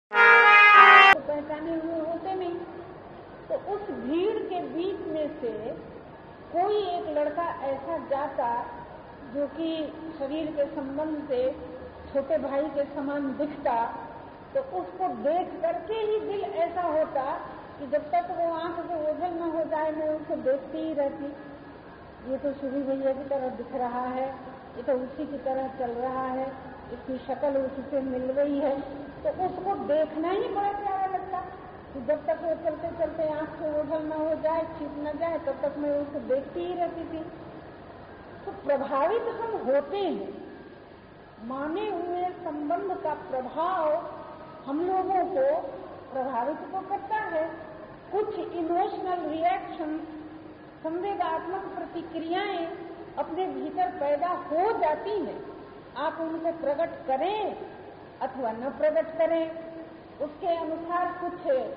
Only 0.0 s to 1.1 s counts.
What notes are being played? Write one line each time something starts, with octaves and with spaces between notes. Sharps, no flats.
G#3 B3 D4 G#4 A#4
G#4
G#3 B3 D#4 F#4 G4